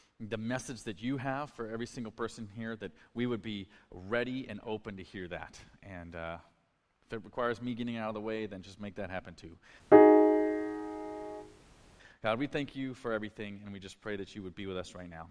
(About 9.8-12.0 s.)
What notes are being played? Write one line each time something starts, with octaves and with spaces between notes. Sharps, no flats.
D#4 F#4 G#4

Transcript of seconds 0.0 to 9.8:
the message that you have for every single person here, that we would be ready and open to hear that. And uh, if it requires me getting out of the way, then just make that happen too.